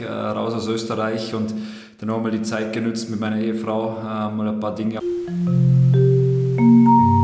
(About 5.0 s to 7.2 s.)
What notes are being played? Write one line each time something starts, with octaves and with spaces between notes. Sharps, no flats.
F4
F3
C3
G4
A#3
A#5
G2